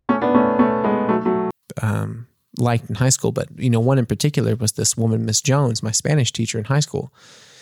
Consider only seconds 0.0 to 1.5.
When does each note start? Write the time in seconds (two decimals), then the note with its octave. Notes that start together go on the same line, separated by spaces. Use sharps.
0.09 A3 C#4
0.22 B3 D4
0.34 A3 C#4
0.59 A3 C#4
0.84 G#3 B3
1.09 F#3 A3
1.25 F#3 A3